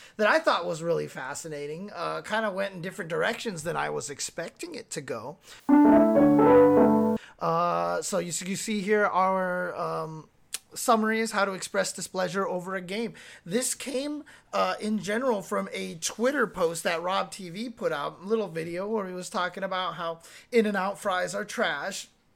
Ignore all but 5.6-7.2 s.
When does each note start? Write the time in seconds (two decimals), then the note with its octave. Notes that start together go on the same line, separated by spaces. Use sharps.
5.69 D4
5.85 A3
5.92 E4
6.15 D3 C#5
6.38 A4
6.46 G2 B4
6.77 A3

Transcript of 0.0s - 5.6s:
that I thought was really fascinating. Uh, kind of went in different directions than I was expecting it to go.